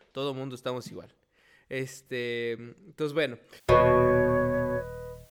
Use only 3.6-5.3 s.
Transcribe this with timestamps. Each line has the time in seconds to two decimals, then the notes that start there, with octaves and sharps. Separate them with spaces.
3.69 D#1 B2 B4 C#5 D#5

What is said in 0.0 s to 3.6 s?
Todo mundo estamos igual. Este, entonces, bueno,